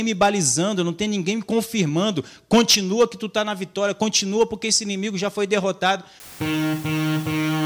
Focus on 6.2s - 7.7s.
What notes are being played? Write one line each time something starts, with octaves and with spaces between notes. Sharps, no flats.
D#3
D#3
D#3